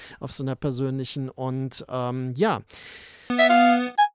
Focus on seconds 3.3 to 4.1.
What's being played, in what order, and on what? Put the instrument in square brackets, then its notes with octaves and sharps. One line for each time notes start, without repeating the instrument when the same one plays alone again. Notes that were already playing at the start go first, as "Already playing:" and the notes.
Already playing: [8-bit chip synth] B3
[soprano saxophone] E5
F5
G#5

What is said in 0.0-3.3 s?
auf so einer persönlichen. Und ähm, ja,